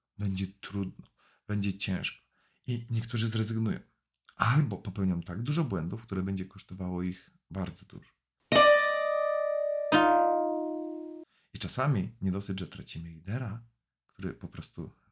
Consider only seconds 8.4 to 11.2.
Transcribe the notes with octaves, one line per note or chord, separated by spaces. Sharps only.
D5 D#5
D#4 F4